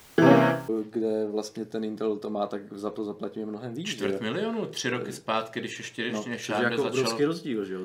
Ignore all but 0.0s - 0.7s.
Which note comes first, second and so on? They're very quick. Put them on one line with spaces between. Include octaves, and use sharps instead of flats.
E3 C3 C#4 A#3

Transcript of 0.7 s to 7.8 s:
kde vlastně ten Intel to má, tak za to zaplatíme mnohem víc. Čtvrt milionu, tři roky zpátky, když ještě no, ještě jako začal, rozdíl, že jo?